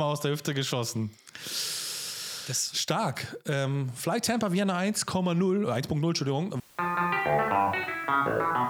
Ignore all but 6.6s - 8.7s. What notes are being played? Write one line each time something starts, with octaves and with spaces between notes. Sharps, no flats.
F3
F3
G4
D2
A3
G2
F#4
E4
C#3
A1
E3
B2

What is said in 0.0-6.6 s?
aus der Hüfte geschossen. Das Stark. Ähm, Flight Tampa Vienna 1,0, 1.0, Entschuldigung,